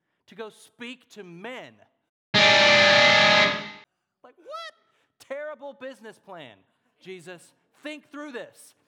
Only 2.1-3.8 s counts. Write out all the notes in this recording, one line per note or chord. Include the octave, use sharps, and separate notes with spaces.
G#3 D4